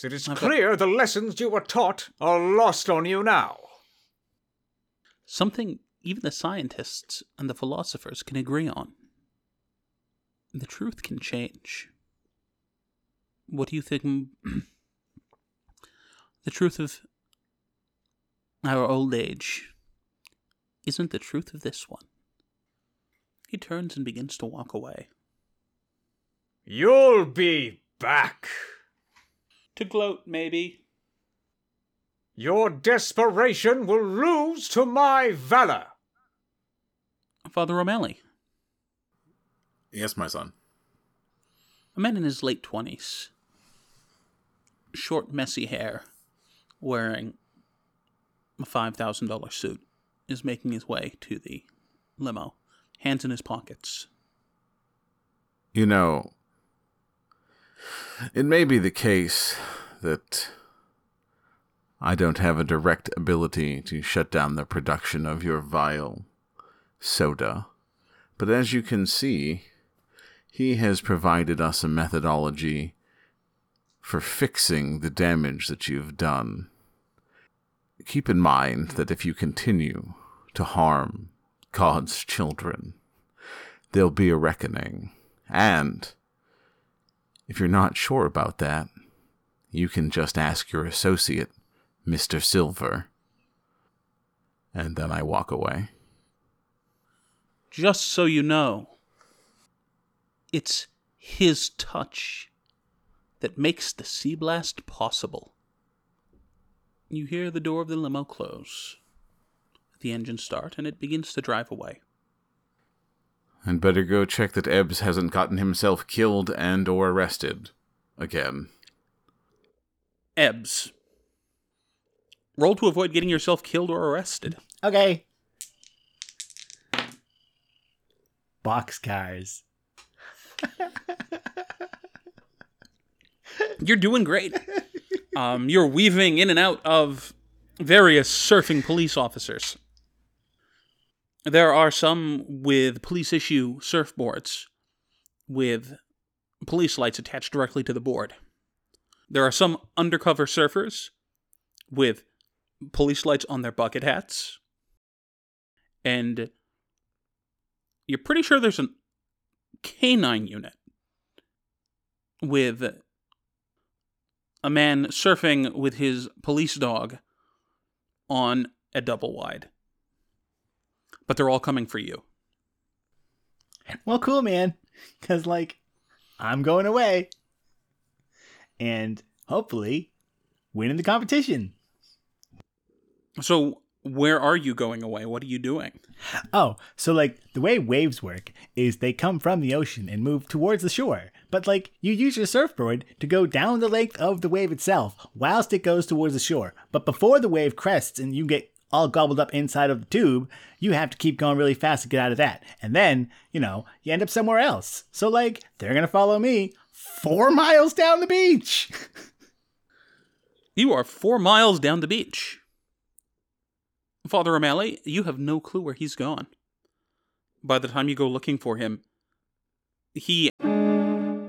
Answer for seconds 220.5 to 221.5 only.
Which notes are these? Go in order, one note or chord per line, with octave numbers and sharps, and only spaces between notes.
G#3 D4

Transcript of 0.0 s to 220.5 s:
it is I've got- clear the lessons you were taught are lost on you now. Something even the scientists and the philosophers can agree on. The truth can change. What do you think? the truth of our old age isn't the truth of this one. He turns and begins to walk away. You'll be back. To gloat, maybe. Your desperation will lose to my valor. Father O'Malley. Yes, my son. A man in his late 20s, short, messy hair, wearing a $5,000 suit, is making his way to the limo, hands in his pockets. You know, it may be the case that I don't have a direct ability to shut down the production of your vile soda, but as you can see, he has provided us a methodology for fixing the damage that you've done. Keep in mind that if you continue to harm God's children, there'll be a reckoning. And if you're not sure about that, you can just ask your associate, Mr. Silver. And then I walk away. Just so you know, it's his touch that makes the sea blast possible. You hear the door of the limo close, the engine start, and it begins to drive away. I'd better go check that Ebbs hasn't gotten himself killed and or arrested again. Ebbs. Roll to avoid getting yourself killed or arrested. Okay. Boxcars. You're doing great. Um, you're weaving in and out of various surfing police officers. There are some with police issue surfboards with police lights attached directly to the board. There are some undercover surfers with police lights on their bucket hats. And you're pretty sure there's a canine unit with a man surfing with his police dog on a double wide. But they're all coming for you. Well, cool, man. Because, like, I'm going away. And hopefully winning the competition. So, where are you going away? What are you doing? Oh, so like the way waves work is they come from the ocean and move towards the shore. But like you use your surfboard to go down the length of the wave itself whilst it goes towards the shore. But before the wave crests and you get all gobbled up inside of the tube, you have to keep going really fast to get out of that. And then, you know, you end up somewhere else. So like they're going to follow me 4 miles down the beach. You are four miles down the beach. Father O'Malley, you have no clue where he's gone. By the time you go looking for him, he